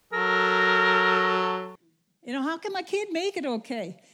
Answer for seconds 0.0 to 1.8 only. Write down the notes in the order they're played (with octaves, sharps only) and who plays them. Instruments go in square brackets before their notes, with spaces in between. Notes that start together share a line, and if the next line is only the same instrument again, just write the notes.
[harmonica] F#3 A4 [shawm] A#4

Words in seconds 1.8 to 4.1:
You know, how can my kid make it okay?